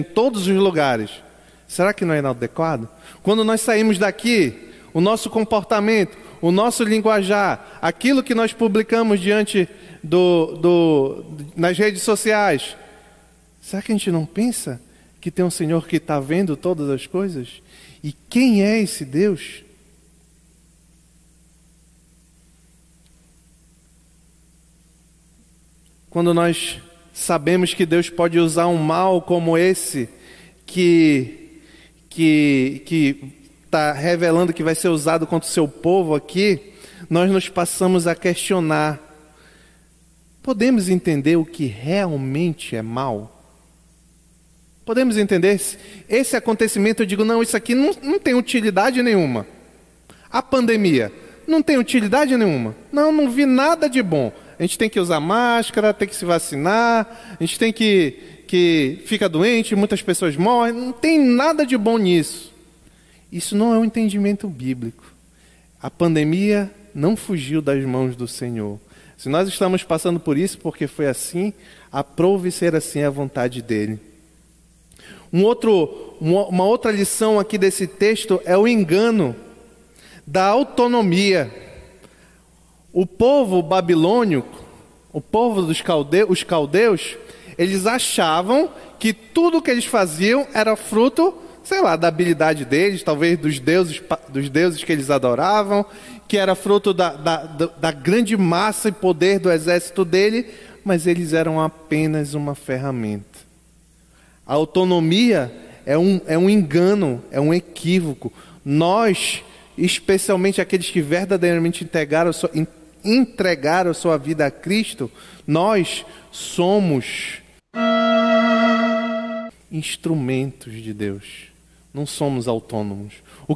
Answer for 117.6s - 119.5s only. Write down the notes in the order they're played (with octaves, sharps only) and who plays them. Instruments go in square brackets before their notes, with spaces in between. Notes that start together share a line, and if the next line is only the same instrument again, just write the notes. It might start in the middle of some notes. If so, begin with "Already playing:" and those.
[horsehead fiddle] A#3 E5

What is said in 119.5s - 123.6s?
instrumentos de Deus. Não somos autônomos. O